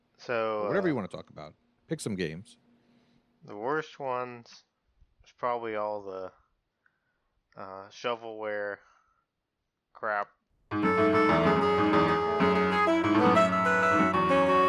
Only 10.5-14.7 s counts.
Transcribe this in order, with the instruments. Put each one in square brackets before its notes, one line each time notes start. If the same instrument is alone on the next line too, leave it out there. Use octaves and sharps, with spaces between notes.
[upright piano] G#2
[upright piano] F#2 [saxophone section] A4
[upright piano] G#2 [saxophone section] A3
[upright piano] G#2 [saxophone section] A4
[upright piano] E2 [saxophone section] A3
[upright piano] F#2 [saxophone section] G#4
[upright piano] F#2
[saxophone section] G#4
[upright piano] G#2 [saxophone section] D#4
[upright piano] E2 [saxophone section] G#4
[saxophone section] G#4
A3
[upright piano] F#2 [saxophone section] G#4
[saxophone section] G#4
G#4
E4
[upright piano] G#2 [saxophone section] E4
[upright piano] A2
[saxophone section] B3
[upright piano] F#2
[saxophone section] E5
E5
B4
E5
[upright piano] G#2
[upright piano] F#2 [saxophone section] F#4
[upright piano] E2 [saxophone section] F#4
[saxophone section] C#4
F#4